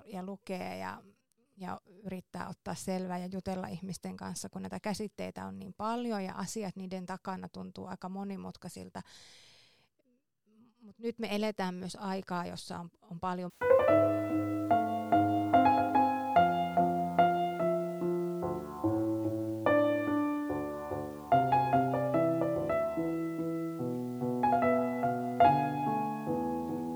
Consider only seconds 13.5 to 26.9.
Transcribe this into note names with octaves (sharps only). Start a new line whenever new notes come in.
B4
C5
D5
G#2 E5
G#2
A3 F5
G#2 F5
C4 F5
G#5
F5
C4 G#5
F2 F5
F2 F5
F3 F5
F3 E5
F3
D2
A2
A2
D4 D5
D4
D2
D2
C3 F5
G#5
C3 F5
D5
E3 E5
D5
D2
E5
E3
E3
B2
B2
G#5
F5
B3 E5
B2 F5
F5
D3 G#5
A3
E2
E2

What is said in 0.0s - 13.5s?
ja lukee ja ja yrittää ottaa selvää ja jutella ihmisten kanssa, kun näitä käsitteitä on niin paljon ja asiat niiden takana tuntuu aika monimutkaisilta. Mutta nyt me eletään myös aikaa, jossa on, on paljon